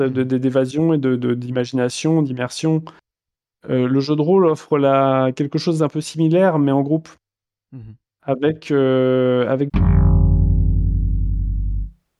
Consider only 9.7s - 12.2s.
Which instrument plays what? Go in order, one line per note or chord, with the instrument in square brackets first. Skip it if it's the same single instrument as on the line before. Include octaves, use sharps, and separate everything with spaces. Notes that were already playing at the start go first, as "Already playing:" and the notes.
[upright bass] G1 F2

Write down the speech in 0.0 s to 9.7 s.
de- d'évasion et d'imagination, d'immersion. Euh, le jeu de rôle offre la, quelque chose d'un peu similaire, mais en groupe Mhm. avec, euh, avec